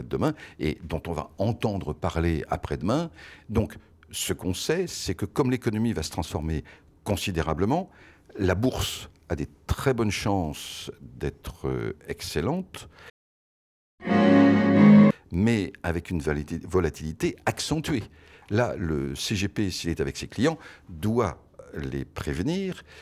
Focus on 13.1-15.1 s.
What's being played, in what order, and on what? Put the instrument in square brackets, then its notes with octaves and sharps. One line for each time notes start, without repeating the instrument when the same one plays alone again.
[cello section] G#2 F3 G#3 A#3 C#4 F#4
G#2 D#3 G#3 B3 C5 C#5